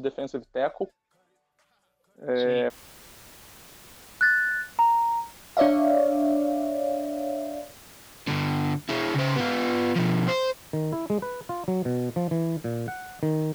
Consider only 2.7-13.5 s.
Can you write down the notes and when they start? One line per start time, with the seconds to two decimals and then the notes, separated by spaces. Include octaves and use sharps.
4.21 F#6 A6
4.79 A#5
5.57 D4 C#5 D5 E5 F5
8.27 G2 D3
8.89 G#3 E4
9.14 C#3 C5
9.36 B3 F4
9.96 B2 F3
10.29 C5
10.73 D#3
10.93 E4
11.10 G#3
11.22 B4
11.49 F4
11.68 F#3
11.85 B2
12.16 F3
12.31 E3
12.64 A#2
12.88 F#5
13.23 D#3